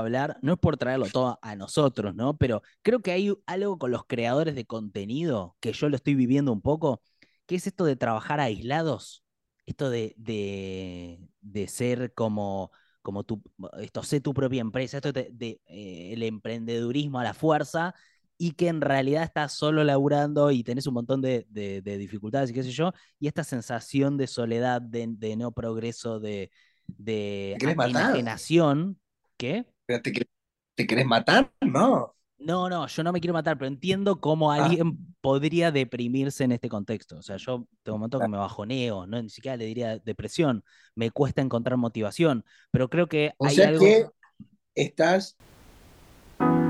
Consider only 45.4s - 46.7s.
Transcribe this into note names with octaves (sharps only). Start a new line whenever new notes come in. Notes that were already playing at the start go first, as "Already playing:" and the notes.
F#2 E3 B3 D#6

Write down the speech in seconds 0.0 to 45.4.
hablar, no es por traerlo todo a nosotros, ¿no? Pero creo que hay algo con los creadores de contenido que yo lo estoy viviendo un poco, que es esto de trabajar aislados, esto de, de, de ser como, como tu, esto, sé tu propia empresa, esto de, de eh, el emprendedurismo a la fuerza y que en realidad estás solo laburando y tenés un montón de, de- de dificultades y qué sé yo, y esta sensación de soledad, de, de no progreso, de, de ¿Te querés ¿qué? ¿Te, te querés matar? No. No, no, yo no me quiero matar, pero entiendo cómo Ah. alguien podría deprimirse en este contexto. O sea, yo tengo un momento que me bajoneo, no ni siquiera le diría depresión, me cuesta encontrar motivación, pero creo que O hay sea algo. que estás,